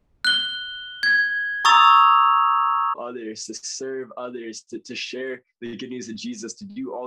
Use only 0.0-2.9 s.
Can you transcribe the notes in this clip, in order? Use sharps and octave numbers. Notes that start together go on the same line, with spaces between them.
F#6 G7
G#6
A#5 C#6 D#6 E6 A6 F7